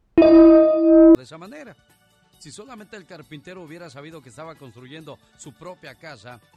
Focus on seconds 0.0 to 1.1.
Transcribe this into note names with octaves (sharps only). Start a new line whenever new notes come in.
E4 D#5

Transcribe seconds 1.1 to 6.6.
de esa manera. Si solamente el carpintero hubiera sabido que estaba construyendo su propia casa,